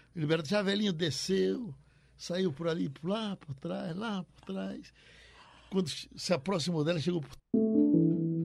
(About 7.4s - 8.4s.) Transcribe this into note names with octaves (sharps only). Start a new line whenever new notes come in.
A3
D4
E3
E3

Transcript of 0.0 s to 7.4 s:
Liberato já velhinho desceu, saiu por ali, por lá, por trás, lá por trás. Quando se aproximou dela, chegou